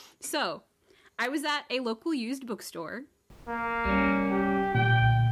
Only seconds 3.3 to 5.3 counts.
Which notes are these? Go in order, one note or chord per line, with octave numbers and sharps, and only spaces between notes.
A#3
C2 G3 C#4
G4
D2 A#2 G5